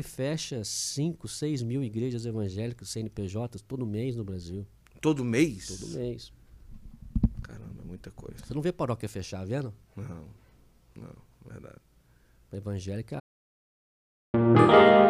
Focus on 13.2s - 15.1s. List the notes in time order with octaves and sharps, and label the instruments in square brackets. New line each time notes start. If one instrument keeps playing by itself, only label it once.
[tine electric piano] A#2
[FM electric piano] G2 D5 [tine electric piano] D#3 G#4
[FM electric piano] G#3 A#3 [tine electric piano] G4 D#5 F5